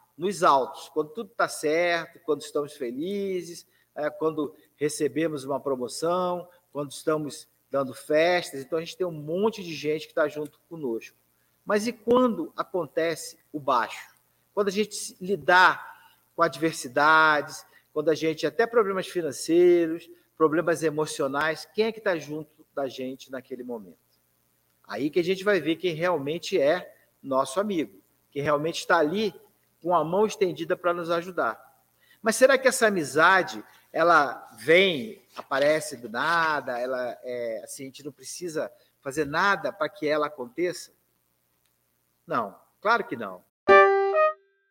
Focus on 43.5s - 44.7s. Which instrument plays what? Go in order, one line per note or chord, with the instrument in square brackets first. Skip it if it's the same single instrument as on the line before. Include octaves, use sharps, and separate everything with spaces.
[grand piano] G4 [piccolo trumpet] D5
[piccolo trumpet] D#5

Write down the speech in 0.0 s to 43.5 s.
nos altos, quando tudo está certo, quando estamos felizes, é, quando recebemos uma promoção, quando estamos dando festas, então a gente tem um monte de gente que está junto conosco. Mas e quando acontece o baixo? Quando a gente lidar com adversidades, quando a gente, até problemas financeiros, problemas emocionais, quem é que está junto da gente naquele momento? Aí que a gente vai ver quem realmente é nosso amigo, quem realmente está ali com a mão estendida para nos ajudar. Mas será que essa amizade, ela vem, aparece do nada, ela é, assim, a gente não precisa fazer nada para que ela aconteça? Não, claro que não.